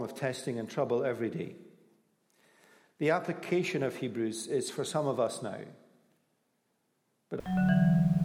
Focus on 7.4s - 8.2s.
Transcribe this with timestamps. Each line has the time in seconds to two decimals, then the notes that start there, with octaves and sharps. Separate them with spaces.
7.46 F#3
7.57 D3
7.69 E3